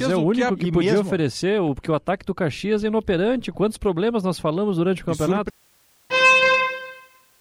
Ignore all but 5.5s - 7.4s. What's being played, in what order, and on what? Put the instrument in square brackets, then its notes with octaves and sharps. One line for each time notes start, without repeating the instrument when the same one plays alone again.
[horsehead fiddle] C5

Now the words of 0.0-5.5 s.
Mas é o único que, que podia mesmo... oferecer, o, porque o ataque do Caxias é inoperante. Quantos problemas nós falamos durante o campeonato?